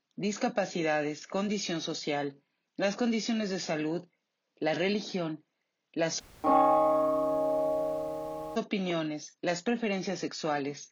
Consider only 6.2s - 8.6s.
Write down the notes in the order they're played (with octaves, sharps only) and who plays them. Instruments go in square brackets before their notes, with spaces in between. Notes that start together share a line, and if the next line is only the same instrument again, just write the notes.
[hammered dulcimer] D#3 C#4